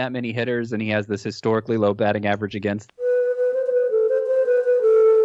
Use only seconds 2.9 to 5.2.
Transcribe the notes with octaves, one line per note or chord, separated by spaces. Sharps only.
B4
B4
C5
C5
B4
A4
C5
C5
B4
B4
A4